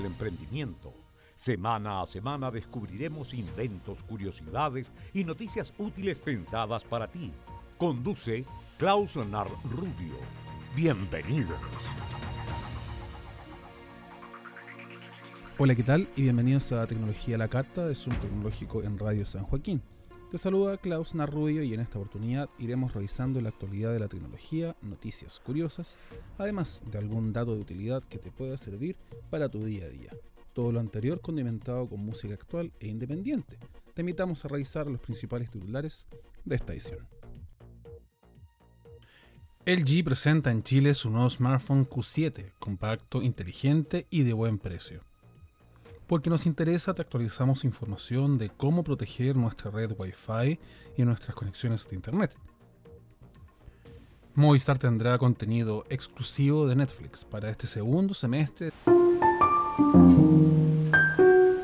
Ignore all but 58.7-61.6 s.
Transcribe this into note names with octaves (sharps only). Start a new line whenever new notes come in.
F4
A5
D6
D4
F2
D#3
G6
F#4